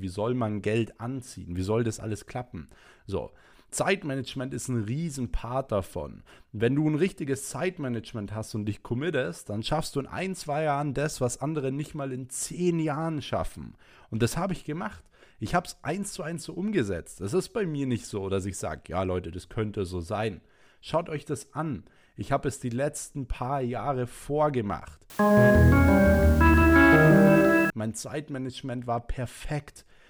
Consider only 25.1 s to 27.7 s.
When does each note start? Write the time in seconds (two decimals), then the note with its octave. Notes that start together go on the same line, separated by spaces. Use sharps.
25.19 G#3
25.37 B2
25.55 E2
25.72 C#4
25.88 G3
26.06 D#2
26.23 D#2
26.41 E4
26.58 E4
26.76 C#4
26.93 D#3
27.10 G3
27.27 E4
27.45 E4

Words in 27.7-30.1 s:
Mein Zeitmanagement war perfekt.